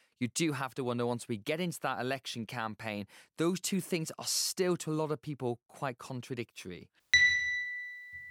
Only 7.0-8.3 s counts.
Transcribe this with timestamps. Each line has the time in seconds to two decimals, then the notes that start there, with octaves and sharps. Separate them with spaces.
7.14 B6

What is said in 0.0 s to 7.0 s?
you do have to wonder once we get into that election campaign, those two things are still to a lot of people quite contradictory.